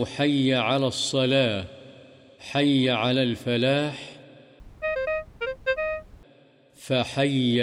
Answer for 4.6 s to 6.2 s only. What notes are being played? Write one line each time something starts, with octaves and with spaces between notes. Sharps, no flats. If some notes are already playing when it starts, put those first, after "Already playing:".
D#5
C5
D#5
A#4
C5
C5
D#5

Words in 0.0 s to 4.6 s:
حي على الصلاة، حي على الفلاح،